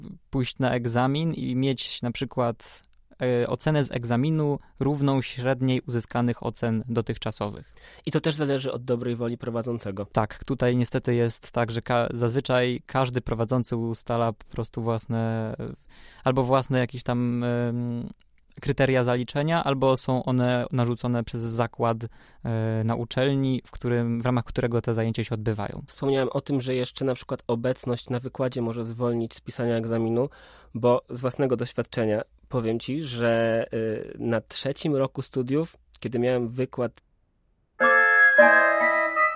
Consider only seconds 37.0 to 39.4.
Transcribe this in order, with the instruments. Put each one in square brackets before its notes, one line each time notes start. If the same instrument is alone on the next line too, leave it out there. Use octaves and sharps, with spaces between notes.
[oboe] A4 [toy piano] C5 D6 [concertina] F5 [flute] G#6
[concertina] E4 D#5 [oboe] C5 [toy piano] D5 G#5
[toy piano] G5 [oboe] B5 [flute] B6
[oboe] D#5 [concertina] E6